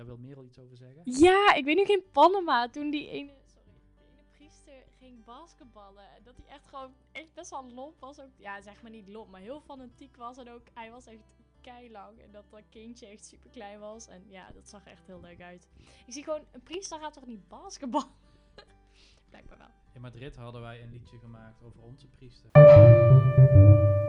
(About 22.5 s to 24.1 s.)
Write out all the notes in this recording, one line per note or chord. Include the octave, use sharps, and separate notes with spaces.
D3 D5
G#2
A#2
C3
C3
G2
G#2